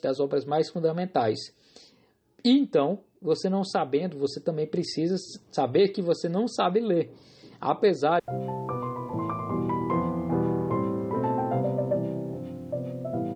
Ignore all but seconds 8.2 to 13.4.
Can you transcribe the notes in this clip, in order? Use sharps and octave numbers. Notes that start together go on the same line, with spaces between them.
C3 G3 C4 F5
A5
B2 B3 D6
C6
B5
A2 E3 B3 A5
C6
D6
C6
E2 B2 G3 C6
B5
F2 E3 B3 C6
E2 B2 G3 B3
A2 G3 C4 C6
B2 A3 C4 B5
A5
G5
C3 G3 B3 F5
D5
D5
C3 E3 G3 D5
G2 F3 C4
C3 F3 B3 D5
E5
A2 E3 G3 B3 F5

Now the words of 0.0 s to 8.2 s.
das obras mais fundamentais. E então, você não sabendo, você também precisa saber que você não sabe ler. Apesar